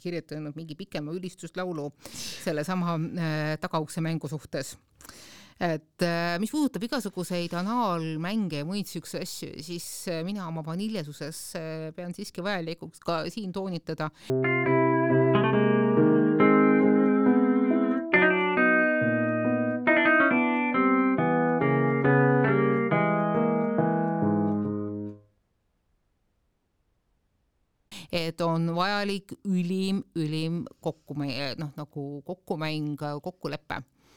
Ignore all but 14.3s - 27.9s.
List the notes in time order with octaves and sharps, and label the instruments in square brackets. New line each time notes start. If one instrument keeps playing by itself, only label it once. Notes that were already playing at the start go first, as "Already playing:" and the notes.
Already playing: [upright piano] C3
[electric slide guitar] F4
[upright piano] C3 [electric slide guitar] E4
[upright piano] C3
[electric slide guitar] G#3
A3
[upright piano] G#3 [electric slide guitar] A#3
[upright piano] D#3
[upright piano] G#3 [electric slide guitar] C4
[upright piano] G#3
B3
E4
[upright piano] F#3 [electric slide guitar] D4
[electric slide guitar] D#4
D4
[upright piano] B3 [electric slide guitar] D#4
[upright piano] A#2
B3
[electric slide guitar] D#4 [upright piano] E4
[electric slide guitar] D4
D#4
C#4
[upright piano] B3 [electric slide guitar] D4
[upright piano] G3 [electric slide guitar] C4
[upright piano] E3 [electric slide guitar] B3
[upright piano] C#3 [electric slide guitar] A#3
[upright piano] C#3 [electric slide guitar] B3
[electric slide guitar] A3
[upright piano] G3 [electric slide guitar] A#3
[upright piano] E3 [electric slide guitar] G#3
[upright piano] A#3
E3
G#2
G#2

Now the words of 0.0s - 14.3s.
kirjutanud mingi pikema ülistuslaulu sellesama äh, tagaukse mängu suhtes. Et äh, mis puudutab igasuguseid anaalmänge ja muid siukseid asju, siis mina oma vaniljesuses pean siiski vajalikuks ka siin toonitada,